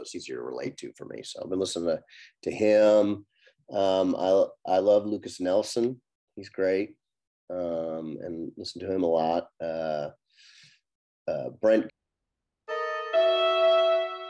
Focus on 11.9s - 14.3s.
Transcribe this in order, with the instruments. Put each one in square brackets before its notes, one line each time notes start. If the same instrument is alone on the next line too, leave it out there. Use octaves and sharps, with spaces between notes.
[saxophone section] A4 A#4 D#5
F#4 E5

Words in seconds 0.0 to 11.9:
it's easier to relate to for me. So i've been listening to, to him. Um, I, I love Lukas Nelson. He's great. Um, and listen to him a lot. Uh, uh, brent